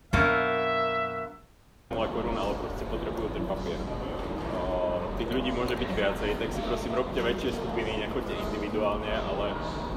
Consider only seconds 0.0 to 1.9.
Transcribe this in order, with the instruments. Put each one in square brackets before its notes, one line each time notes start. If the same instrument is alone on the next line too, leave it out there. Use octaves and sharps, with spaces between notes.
[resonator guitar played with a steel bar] F#2 B2 A#3 [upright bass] D4 [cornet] E5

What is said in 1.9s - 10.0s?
0 korun, ale prostě potřebují ten papír. Těch lidí může být viacej, tak si prosím robte väčšie skupiny, nechoďte individuálně, ale